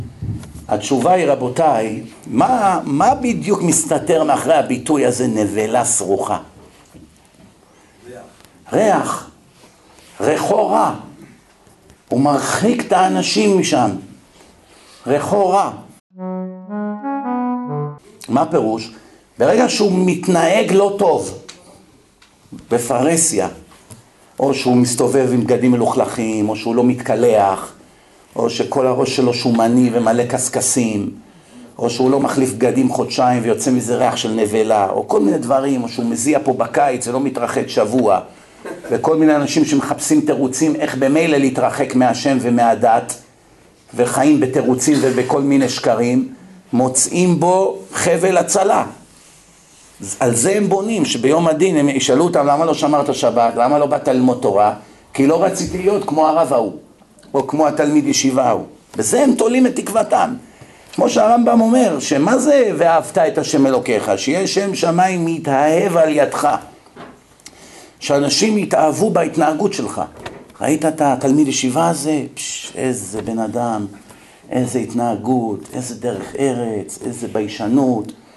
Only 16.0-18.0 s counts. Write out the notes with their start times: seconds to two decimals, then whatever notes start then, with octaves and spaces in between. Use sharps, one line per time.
16.13 F#3
16.64 G#3
17.02 C#4
17.23 B3
17.66 D3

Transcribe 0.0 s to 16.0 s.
התשובה היא, רבותיי, מה, מה בדיוק מסתתר מאחרי הביטוי הזה נבלה סרוחה? ריח, ריחו רע. הוא מרחיק את האנשים משם. ריחו רע.